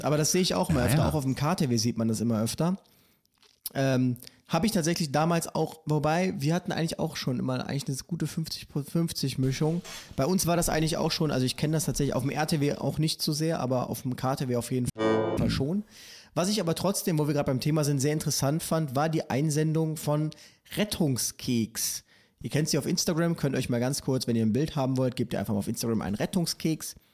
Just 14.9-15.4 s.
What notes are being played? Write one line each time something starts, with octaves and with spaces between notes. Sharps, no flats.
F#2 A2 C#3 F3